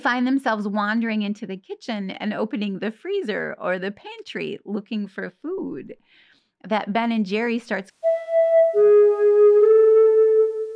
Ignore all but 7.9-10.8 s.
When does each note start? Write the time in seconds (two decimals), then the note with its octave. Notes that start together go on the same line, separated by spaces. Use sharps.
8.04 E5
8.74 G#4
9.60 A4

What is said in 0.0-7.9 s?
find themselves wandering into the kitchen and opening the freezer or the pantry looking for food that Ben and Jerry starts